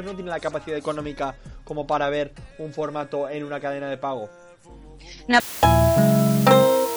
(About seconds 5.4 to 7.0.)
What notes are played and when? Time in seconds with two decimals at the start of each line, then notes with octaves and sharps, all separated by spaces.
5.63 D#2 A#2 F3 E4 G#5
5.96 C#3 F#3 G#3
6.47 C4 A#4 C5